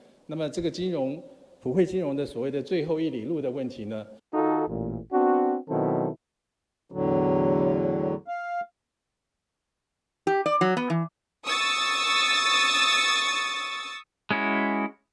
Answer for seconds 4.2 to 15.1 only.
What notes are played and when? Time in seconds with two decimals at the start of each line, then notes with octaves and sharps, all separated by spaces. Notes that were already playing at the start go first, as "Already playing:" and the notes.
4.34 D#3 D#4 F4 F#4 A4
4.68 A1 A#2
5.12 B3 C4 D4 F#4
5.69 B2 D#3 F#3 C4 E4 A4
6.92 E2 A2 D3 F#3
8.28 F5
10.27 G4
10.46 D5
10.61 F#3
10.77 B3
10.90 E3
11.46 C#6 D#6 E6 A6
14.31 G#3 C#4 E4 F#4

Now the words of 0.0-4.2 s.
那么这个金融普惠金融的所谓的最后一里路的问题呢，